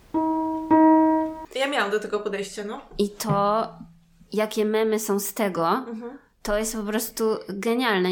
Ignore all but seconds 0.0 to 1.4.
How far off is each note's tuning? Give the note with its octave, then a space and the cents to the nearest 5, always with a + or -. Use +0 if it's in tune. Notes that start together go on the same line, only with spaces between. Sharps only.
D#4 +40
D#4 +30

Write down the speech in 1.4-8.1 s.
Ja miałam do tego podejście, no. I to, jakie memy są z tego, mhm to jest po prostu genialne.